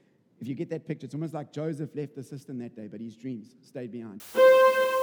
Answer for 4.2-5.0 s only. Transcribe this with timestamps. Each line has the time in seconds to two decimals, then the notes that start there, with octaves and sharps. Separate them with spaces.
4.36 C5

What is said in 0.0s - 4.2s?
if you get that picture, it's almost like Joseph left the cistern that day, but his dreams stayed behind.